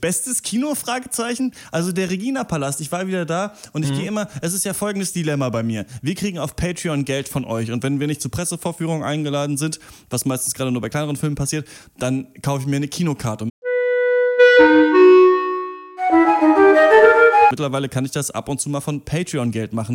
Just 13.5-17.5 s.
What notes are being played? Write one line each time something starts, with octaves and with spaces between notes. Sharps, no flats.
B4
B4
D#4
F#4
F#5
E4
G#5
D#4
G4
D#5
A4
A#4
A#4
G#5